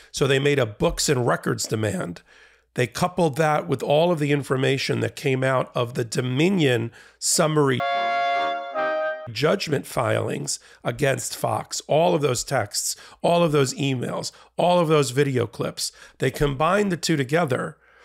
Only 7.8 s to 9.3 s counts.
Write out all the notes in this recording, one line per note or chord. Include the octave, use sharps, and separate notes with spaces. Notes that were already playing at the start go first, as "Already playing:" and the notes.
Already playing: C#5 F5
G3 A#3 F4
A#3 D#4 G4
C4 D#4 G4 D#5 G5